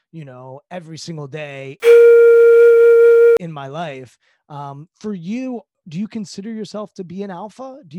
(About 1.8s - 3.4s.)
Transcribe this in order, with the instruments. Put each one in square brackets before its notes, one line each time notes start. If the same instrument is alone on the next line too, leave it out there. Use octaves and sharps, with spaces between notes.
[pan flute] A#4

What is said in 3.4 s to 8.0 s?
in my life. Um, for you, do you consider yourself to be an alpha? Do